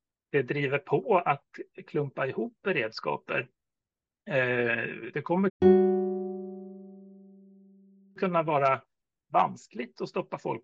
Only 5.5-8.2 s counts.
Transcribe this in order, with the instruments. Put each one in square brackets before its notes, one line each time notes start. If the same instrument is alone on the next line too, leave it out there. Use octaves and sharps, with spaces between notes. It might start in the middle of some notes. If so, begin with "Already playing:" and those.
[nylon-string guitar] G3 F#4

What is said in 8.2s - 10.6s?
kunna vara vanskligt att stoppa folk